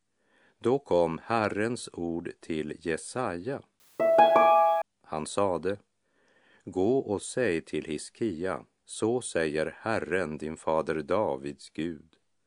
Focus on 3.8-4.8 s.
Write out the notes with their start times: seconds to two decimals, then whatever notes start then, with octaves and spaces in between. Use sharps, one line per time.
4.00 E5
4.18 G#5
4.36 D6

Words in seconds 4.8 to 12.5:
Han sade, Gå och säg till Hiskia, så säger Herren, din fader Davids Gud.